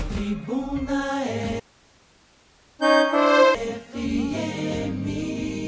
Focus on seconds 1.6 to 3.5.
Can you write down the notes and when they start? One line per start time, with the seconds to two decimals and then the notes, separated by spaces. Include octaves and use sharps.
2.82 C#4 D#4 G6
3.12 D4 E4 C5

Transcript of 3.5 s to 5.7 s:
FM.